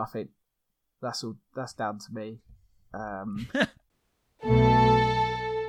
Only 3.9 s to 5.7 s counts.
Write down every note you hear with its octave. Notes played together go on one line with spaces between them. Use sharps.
B1 B2 A3 A4